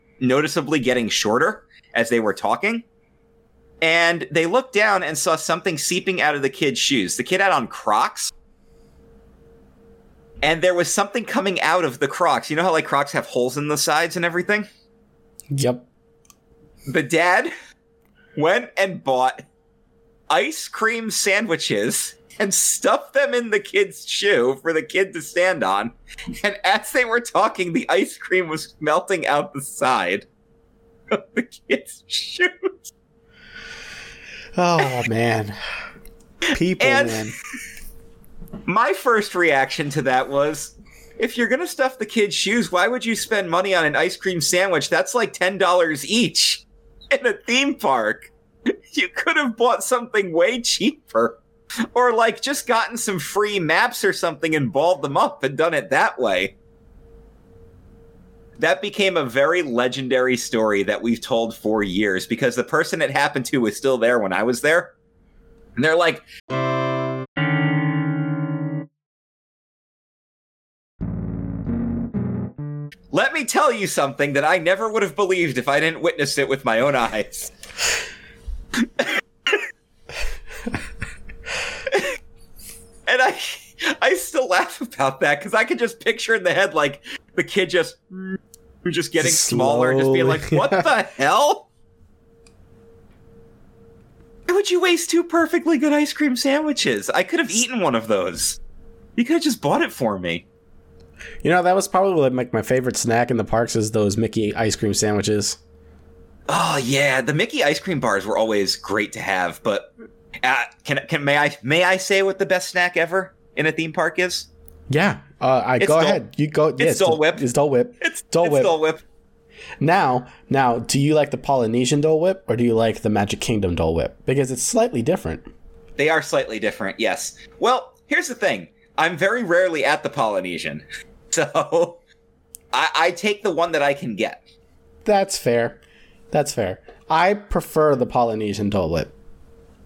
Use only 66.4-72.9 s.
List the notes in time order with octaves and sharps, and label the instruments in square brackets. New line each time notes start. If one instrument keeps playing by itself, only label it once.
[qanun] C3 E5 [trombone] E4 [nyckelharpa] C5 D5
[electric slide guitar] D3 D#3 C#4
[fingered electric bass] A1 F#2
F#1 F2 A#3
F#2 B2 F#3 G#3
D3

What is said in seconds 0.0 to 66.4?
noticeably getting shorter as they were talking. And they looked down and saw something seeping out of the kid's shoes. The kid had on Crocs. And there was something coming out of the Crocs. You know how like Crocs have holes in the sides and everything? Yep. The dad went and bought ice cream sandwiches and stuffed them in the kid's shoe for the kid to stand on. And as they were talking, the ice cream was melting out the side of the kid's shoes. Oh man. People, And- man. My first reaction to that was if you're going to stuff the kid's shoes, why would you spend money on an ice cream sandwich? That's like $10 each in a theme park. You could have bought something way cheaper. Or like just gotten some free maps or something and balled them up and done it that way. That became a very legendary story that we've told for years because the person it happened to was still there when I was there. And they're like,